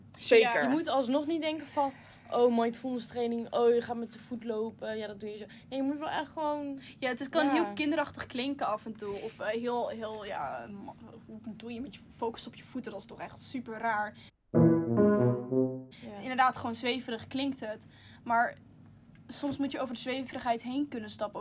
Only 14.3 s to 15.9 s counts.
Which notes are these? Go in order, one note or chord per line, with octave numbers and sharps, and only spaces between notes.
A#2 E3
A#2
G#3
B2
C3